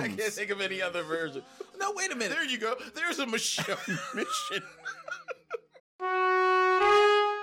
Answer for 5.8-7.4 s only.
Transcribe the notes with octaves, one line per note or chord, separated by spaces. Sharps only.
F#4
G#4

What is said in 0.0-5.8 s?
I can't think of any other version. No, wait a minute. There you go. There's a mission. mission.